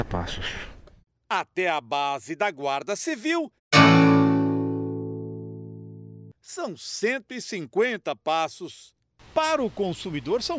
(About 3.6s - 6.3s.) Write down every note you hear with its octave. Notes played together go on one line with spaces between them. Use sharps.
A2 E3 C#4 F#4 D5 F#5